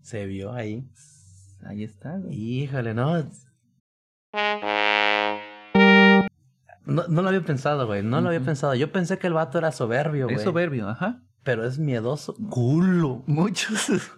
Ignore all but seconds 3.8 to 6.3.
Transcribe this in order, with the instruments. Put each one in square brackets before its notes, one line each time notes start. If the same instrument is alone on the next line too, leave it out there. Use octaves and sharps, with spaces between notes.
[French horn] G#3
G#2
[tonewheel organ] G3 [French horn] A#4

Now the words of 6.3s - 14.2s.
No, no lo había pensado, güey. No lo había pensado. Yo pensé que el vato era soberbio, güey. Es soberbio, ajá. Pero es miedoso. Culo. Muchos,